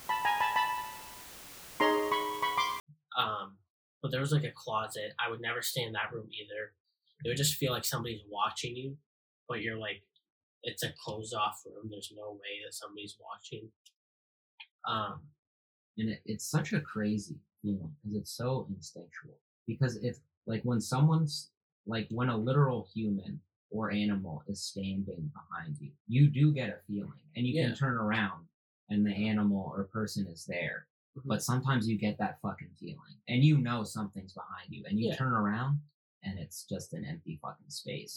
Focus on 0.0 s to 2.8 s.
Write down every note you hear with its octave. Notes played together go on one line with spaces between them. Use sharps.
A5 B5
G#5 A#5
A5 B5
A5 B5
D#4 G#4 C#5 A#5 C6
B5 C#6
B5 C#6
C6 D6